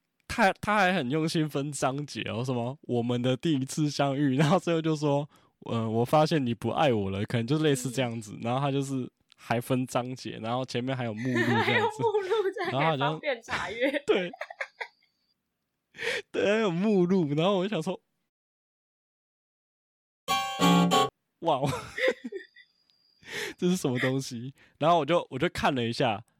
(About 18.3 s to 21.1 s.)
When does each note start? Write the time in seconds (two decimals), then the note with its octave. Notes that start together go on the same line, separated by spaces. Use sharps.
20.28 C5 C#5 G5
20.59 C2 F3 C#4 D4 G5 G#5
20.91 C3 G#3 C#4 F#4 G4 A4